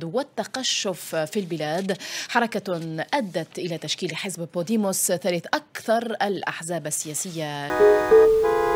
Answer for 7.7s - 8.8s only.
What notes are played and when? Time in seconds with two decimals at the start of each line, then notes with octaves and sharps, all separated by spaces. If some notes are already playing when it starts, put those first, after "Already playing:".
Already playing: D#4 F#4 B4 D#5 G#5
7.80 G#4
8.11 A4
8.43 F4 G#4 B4